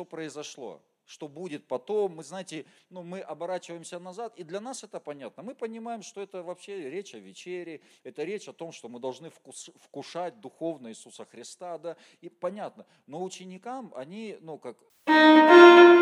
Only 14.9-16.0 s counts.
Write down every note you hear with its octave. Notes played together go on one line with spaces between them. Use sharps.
D#4
F4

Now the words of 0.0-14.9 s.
произошло что будет потом. Мы, знаете, ну, мы оборачиваемся назад, и для нас это понятно. Мы понимаем, что это вообще речь о вечере, это речь о том, что мы должны вкус, вкушать духовно Иисуса Христа, да, и понятно. Но ученикам, они, ну, как,